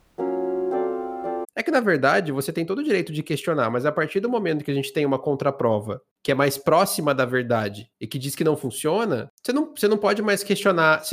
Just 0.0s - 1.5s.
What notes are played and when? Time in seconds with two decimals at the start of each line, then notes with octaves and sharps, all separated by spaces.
0.18 F#3 A#3 C#4 F4
0.71 C4 F4 A4 D5
1.24 C4 F4 A4 D5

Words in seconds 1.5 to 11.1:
É que, na verdade, você tem todo o direito de questionar, mas a partir do momento que a gente tem uma contraprova que é mais próxima da verdade e que diz que não funciona, você não, você não pode mais questionar.